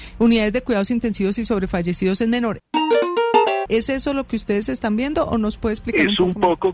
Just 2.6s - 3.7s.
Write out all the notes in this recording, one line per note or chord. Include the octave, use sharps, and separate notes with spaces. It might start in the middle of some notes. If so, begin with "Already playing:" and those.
D#4 A#5
A#4 C5 D5
F4
A#4
G#4 A#4 A5 A#5
G4 C5 C#5 E5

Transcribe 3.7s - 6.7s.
¿Es eso lo que ustedes están viendo o nos puede explicar Es un poco?